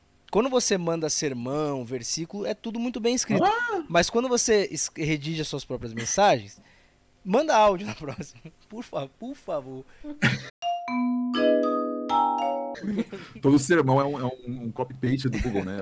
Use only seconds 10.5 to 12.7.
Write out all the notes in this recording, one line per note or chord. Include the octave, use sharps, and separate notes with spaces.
F5
B3
D4 E4 G#4 B4 D#5
D#6
G5 G#5 A#5 E6
C#5 F5